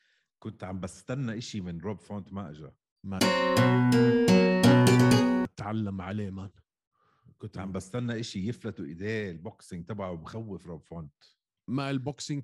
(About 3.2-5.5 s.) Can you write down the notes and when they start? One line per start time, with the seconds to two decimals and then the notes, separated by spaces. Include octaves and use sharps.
3.21 F#3 C4
3.57 B2
3.92 A#3
4.28 F#3
4.63 B2 C#4
4.87 G4
4.99 F#3
5.11 G#4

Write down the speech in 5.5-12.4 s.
تعلم عليه man. كنت عم بستنى إشي يفلتوا إيديه ال boxing تبعه بخوف روب فونت. ما ال boxing